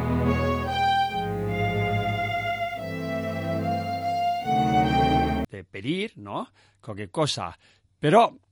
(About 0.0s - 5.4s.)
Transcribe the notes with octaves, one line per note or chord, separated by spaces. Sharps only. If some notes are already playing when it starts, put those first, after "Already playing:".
Already playing: E2 B2 G#3 B3
C#5
G5
A1 G#2 F3 G#3
F5
G2 E3 A3 C4 E5
F5
F5
D2 C3 D#3 F#3 A3 F#5
G5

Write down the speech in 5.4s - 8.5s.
de pedir, ¿no? Cualquier cosa. Pero